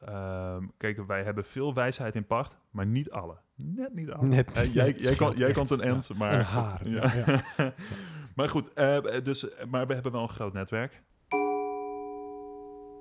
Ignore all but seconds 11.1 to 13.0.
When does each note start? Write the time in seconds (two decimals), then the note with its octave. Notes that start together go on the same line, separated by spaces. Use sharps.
11.31 D4 G#4 F#5 B5 D7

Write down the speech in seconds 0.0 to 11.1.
ehm kijk, wij hebben veel wijsheid in pacht, maar niet alle. Net niet alle. Net jij, jij, kan, jij komt een end, maar... een goed, haar. ja. Ja, ja. maar goed, eh, dus, maar we hebben wel een groot netwerk.